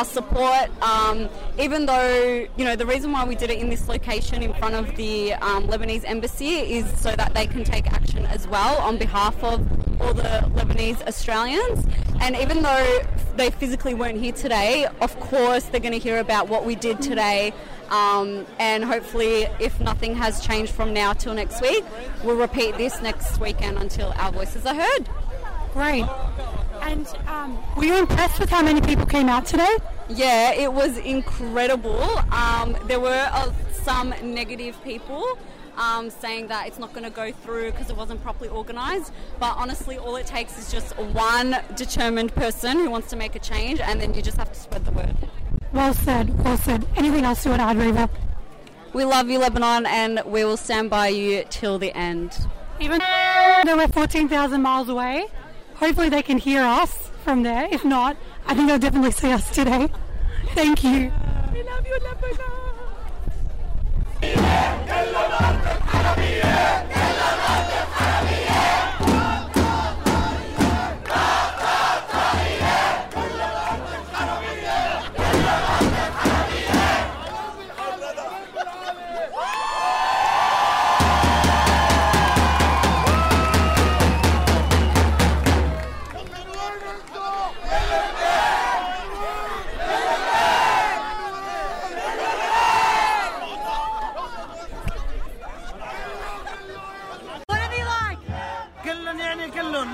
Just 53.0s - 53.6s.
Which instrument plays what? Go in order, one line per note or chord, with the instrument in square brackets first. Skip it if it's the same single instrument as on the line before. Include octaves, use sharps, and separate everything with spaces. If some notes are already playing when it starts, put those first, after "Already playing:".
Already playing: [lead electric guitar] F#4
[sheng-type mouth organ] E5
F#5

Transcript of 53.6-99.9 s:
though we're 14,000 miles away, hopefully they can hear us from there. If not, I think they'll definitely see us today. Thank you. We love you, Lebanon. يعني كلهم